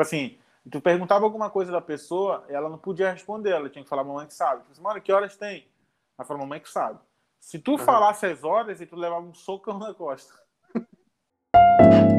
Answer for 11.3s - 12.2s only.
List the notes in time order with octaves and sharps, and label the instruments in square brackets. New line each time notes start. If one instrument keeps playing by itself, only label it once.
[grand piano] F5
[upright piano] G#2 F3 A#3 C#4 F4 [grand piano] E5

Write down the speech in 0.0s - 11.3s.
assim, tu perguntava alguma coisa da pessoa, ela não podia responder, ela tinha que falar mamãe que sabe. Tipo assim, mano, que horas tem? Ela falou, mamãe que sabe. Se tu uhum. falasse as horas, e tu levava um socão na costa.